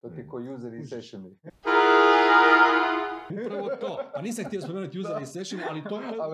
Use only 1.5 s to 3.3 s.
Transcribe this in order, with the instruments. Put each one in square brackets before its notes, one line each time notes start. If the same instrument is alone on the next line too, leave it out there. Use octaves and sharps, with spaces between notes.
[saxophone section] E4 F4 F#5 [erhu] G#4 [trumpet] A#4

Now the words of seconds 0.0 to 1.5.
To ti ko user i sessioni.